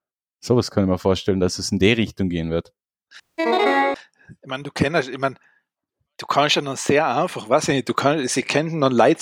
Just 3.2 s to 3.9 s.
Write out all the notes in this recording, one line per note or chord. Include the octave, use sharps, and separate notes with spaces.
E4
A#3
F#4
G#4
C#4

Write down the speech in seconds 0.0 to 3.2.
Sowas kann ich mir vorstellen, dass es in die Richtung gehen wird.